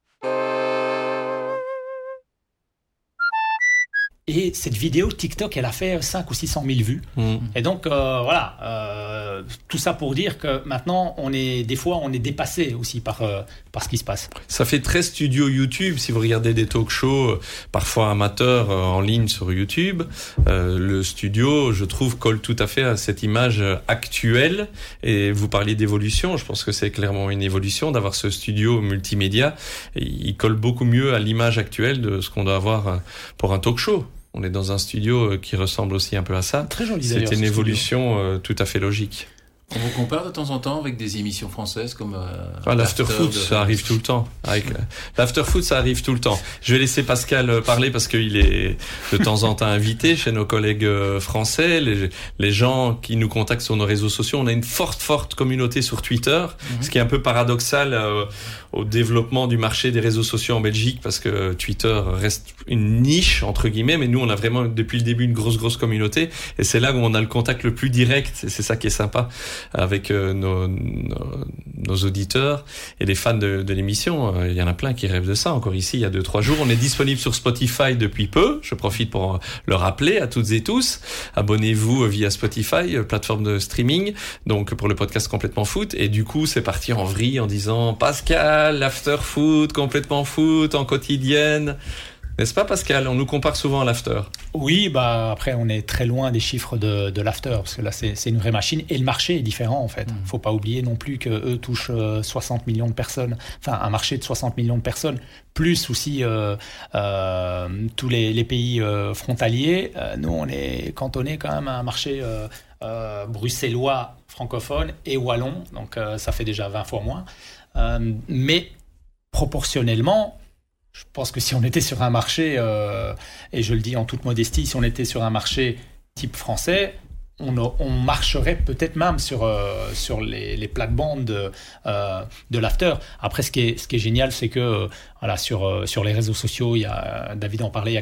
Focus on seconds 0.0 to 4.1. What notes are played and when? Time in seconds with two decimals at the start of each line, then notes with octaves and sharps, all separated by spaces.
0.24 C3 D#4 A4 C5
3.20 F6
3.32 A5
3.60 B6
3.94 G#6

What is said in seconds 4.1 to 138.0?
et cette vidéo TikTok, elle a fait 5 ou 600 000 vues. Mm. Et donc, euh, voilà, euh, tout ça pour dire que maintenant, on est, des fois, on est dépassé aussi par, euh, par ce qui se passe. Ça fait très studio YouTube. Si vous regardez des talk shows, parfois amateurs en ligne sur YouTube, le studio, je trouve, colle tout à fait à cette image actuelle. Et vous parliez d'évolution. Je pense que c'est clairement une évolution d'avoir ce studio multimédia. il colle beaucoup mieux à l'image actuelle de ce qu'on doit avoir pour un talk show. On est dans un studio euh, qui ressemble aussi un peu à ça. Très joli C'était une évolution euh, tout à fait logique. On vous compare de temps en temps avec des émissions françaises comme euh, ah, l'afterfoot, ça arrive tout le temps. Avec euh, l'afterfoot, ça arrive tout le temps. Je vais laisser Pascal euh, parler parce qu'il est de temps en temps invité chez nos collègues français, les, les, gens qui nous contactent sur nos réseaux sociaux. On a une forte, forte communauté sur Twitter, mhm. ce qui est un peu paradoxal au développement du marché des réseaux sociaux en Belgique parce que Twitter reste une niche entre guillemets, mais nous on a vraiment depuis le début une grosse, grosse communauté et c'est là où on a le contact le plus direct. Et c'est ça qui est sympa avec euh, nos, nos, auditeurs et les fans de, de l'émission. Euh, il y en a plein qui rêvent de ça. Encore ici, il y a deux trois jours, on est disponible sur Spotify depuis peu. Je profite pour le rappeler à toutes et tous. Abonnez-vous via Spotify, euh, plateforme de streaming, donc pour le podcast complètement foot. Et du coup, c'est parti en vrille en disant Pascal, after foot, complètement foot, en quotidienne. N'est-ce pas Pascal? On nous compare souvent à l'after. Oui, bah après on est très loin des chiffres de, de l'after parce que là c'est une vraie machine et le marché est différent en fait. Mm. Faut pas oublier non plus que eux touchent 60 euh, millions de personnes, enfin un marché de 60 millions de personnes, plus aussi euh, euh, tous les, les pays euh, frontaliers. Nous on est cantonné quand même à un marché bruxellois francophone et wallon, donc ça fait déjà 20 fois moins. Mais proportionnellement, je pense que si on était sur un marché, euh, et je le dis en toute modestie, si on était sur un marché type français, on, marcherait peut-être même sur, euh, sur les, les plates-bandes de, euh, de l'after. Après, ce qui est, ce qui est génial, c'est que euh, voilà, sur, sur les réseaux sociaux, il y a, David en parlait il y a